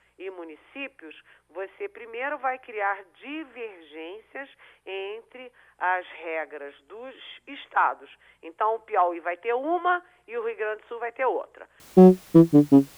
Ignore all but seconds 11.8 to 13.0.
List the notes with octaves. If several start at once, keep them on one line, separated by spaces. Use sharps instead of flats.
F#3
E3
D3
C#3